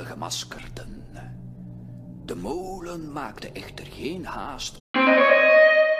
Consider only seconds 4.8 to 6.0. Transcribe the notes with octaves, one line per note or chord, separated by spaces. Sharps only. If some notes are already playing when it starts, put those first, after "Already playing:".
C4
D#5
C#5
D#5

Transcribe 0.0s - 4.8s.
gemaskerden. De molen maakte echter geen haast